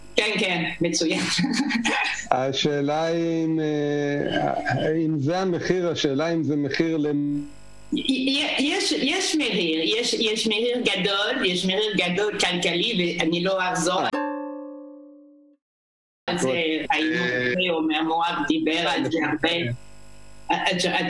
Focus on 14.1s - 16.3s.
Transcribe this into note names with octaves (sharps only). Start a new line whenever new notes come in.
D4 C5 C#5 A5